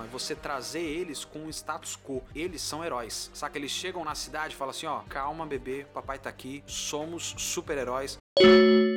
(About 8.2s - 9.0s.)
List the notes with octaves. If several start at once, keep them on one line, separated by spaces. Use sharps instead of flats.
A3 F#4 C#5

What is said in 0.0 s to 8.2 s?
É você trazer eles com um status quo. Eles são heróis. Saca? Eles chegam na cidade e falam assim: ó, calma, bebê, papai tá aqui, somos super-heróis,